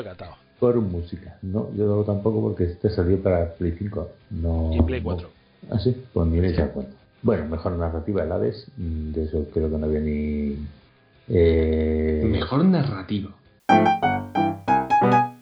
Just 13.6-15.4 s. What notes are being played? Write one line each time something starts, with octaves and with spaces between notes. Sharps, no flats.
G#2 F3 A3 G5
G5
G1 F#5
G2 E3 G5
C2 G#5
G#5
B2 G3 B3
G#5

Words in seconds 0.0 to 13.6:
he catado. Por música. No, yo tampoco porque este salió para Play 5. No, Y Play no- 4. Ah, sí, pues ni me he dado cuenta. Bueno, mejor narrativa el Hades. mm, De eso creo que no había ni. Eh, Mejor narrativa.